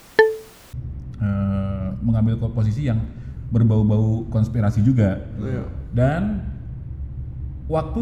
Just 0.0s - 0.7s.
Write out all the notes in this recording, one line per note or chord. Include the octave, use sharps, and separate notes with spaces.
A4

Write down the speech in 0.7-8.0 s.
Eh, mengambil posisi yang berbau-bau konspirasi juga, Iya. dan waktu